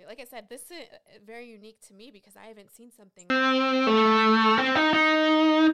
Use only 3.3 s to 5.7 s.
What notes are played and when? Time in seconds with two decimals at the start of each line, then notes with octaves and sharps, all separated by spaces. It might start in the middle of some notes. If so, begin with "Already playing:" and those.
Already playing: C4
3.87 A3
4.58 C4
4.75 D#4
4.93 D#4